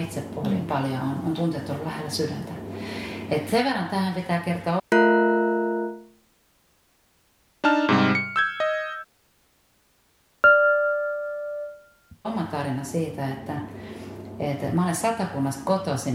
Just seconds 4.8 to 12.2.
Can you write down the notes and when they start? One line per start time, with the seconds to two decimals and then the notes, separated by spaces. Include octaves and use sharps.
4.92 A3 F4 A#4 E5 A#5 F#6
7.64 D4 D#4 A5 F6
7.89 G#2 C3 G3
8.15 C#7
8.36 E6 G6 G#6
8.60 D#5
10.44 D5 F6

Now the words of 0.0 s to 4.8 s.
itse pohdin paljon, on, on tunteet ollut lähellä sydäntä. Et sen verran tähän pitää kertoa